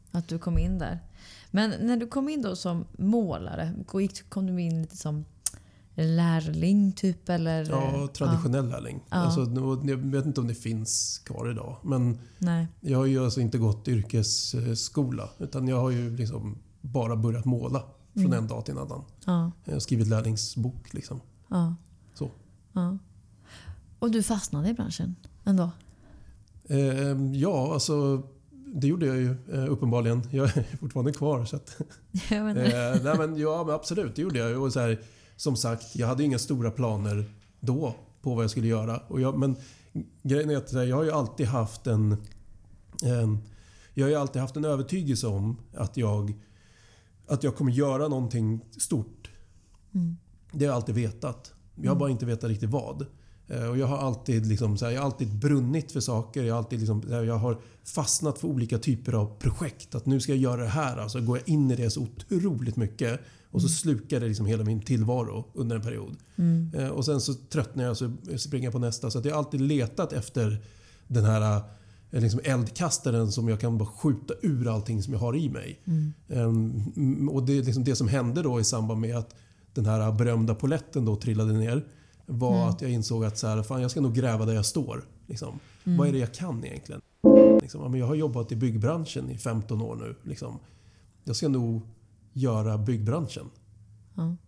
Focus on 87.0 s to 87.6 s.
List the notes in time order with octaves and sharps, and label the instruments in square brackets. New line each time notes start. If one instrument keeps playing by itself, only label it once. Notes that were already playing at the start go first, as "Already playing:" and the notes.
[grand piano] A3 C#4 E4 C5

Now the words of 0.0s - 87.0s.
Att du kom in där. Men när du kom in då som målare, kom du in lite som lärling typ? Eller? Ja, traditionell lärling. Ja. Alltså, jag vet inte om det finns kvar idag. Men Nej. jag har ju alltså inte gått yrkesskola. Utan jag har ju liksom bara börjat måla från Mm. en dag till en annan. Ja, Jag har skrivit lärlingsbok. Liksom. Ja. Och du fastnade i branschen ändå? Eh, ja, alltså det gjorde jag ju eh, uppenbarligen. Jag är fortfarande kvar. Så att, Jag eh, nej, men, ja, men absolut, det gjorde jag. Och så här, som sagt, jag hade inga stora planer då på vad jag skulle göra. Och jag, men grejen är att jag har ju alltid haft en, en jag har ju alltid haft en övertygelse om att jag, att jag kommer göra någonting stort. Mm. Det har jag alltid vetat. Jag har bara inte vetat riktigt vad. Eh, Och jag har alltid, liksom, så här, jag har alltid brunnit för saker. Jag har, alltid, liksom, här, jag har fastnat för olika typer av projekt. Att nu ska jag göra det här. Alltså går jag in i det så otroligt mycket. Och så slukar det liksom hela min tillvaro under en period. Mm. Eh, Och sen så tröttnar jag och så springer jag på nästa. Så att jag har alltid letat efter den här eh, liksom eldkastaren som jag kan bara skjuta ur allting som jag har i mig. Mm. Ehm, och det, liksom det som hände då i samband med att den här berömda poletten då trillade ner var Mm. att jag insåg att så här, fan, jag ska nog gräva där jag står. Liksom. Mm. Vad är det jag kan egentligen?